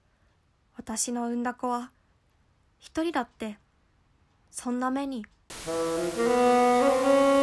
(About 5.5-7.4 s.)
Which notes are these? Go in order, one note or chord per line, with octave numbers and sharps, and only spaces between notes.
E3
F3
A#3
B3
C#4
C4
C#4